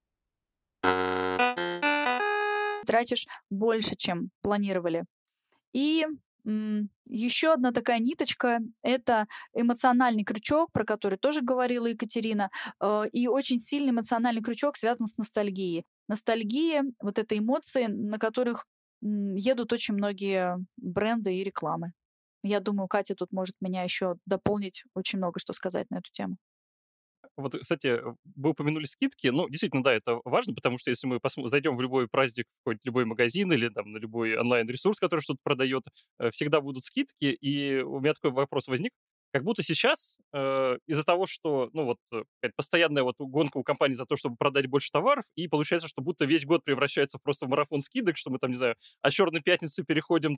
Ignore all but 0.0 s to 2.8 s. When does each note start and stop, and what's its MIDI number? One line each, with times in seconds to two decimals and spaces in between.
0.84 1.39 42
1.39 1.50 59
1.57 1.76 53
1.83 2.02 62
2.06 2.15 59
2.20 2.81 68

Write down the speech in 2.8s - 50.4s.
тратишь больше, чем планировали. И еще одна такая ниточка— это эмоциональный крючок, про который тоже говорила Екатерина. Э, и очень сильный эмоциональный крючок связан с ностальгией. Ностальгия— вот это эмоции, на которых едут очень многие бренды и рекламы. Я думаю, Катя тут может меня еще дополнить, очень много что сказать на эту тему. Вот, кстати, вы упомянули скидки. Ну, действительно, да, это важно, потому что если мы посмотрим, зайдем в любой праздник, в какой-то любой магазин или там на любой онлайн-ресурс, который что-то продает, э, всегда будут скидки. И у меня такой вопрос возник как будто сейчас э, из-за того, что, ну вот, э, постоянная вот гонка у компании за то, чтобы продать больше товаров, и получается, что будто весь год превращается просто в марафон скидок, что мы там, не знаю, от Черной пятницы переходим